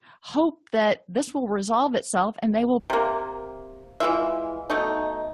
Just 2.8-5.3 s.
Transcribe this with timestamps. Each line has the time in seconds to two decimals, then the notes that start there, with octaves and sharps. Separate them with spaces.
2.90 C3 A#3
4.00 E3 G#3 F4 E5
4.70 B2 A3 D#4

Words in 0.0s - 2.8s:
Hope that this will resolve itself and they will